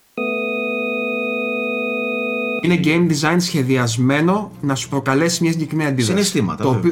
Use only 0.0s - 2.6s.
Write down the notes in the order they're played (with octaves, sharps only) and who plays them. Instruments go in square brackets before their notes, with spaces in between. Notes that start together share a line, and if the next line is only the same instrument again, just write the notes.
[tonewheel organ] A3 B3 D#6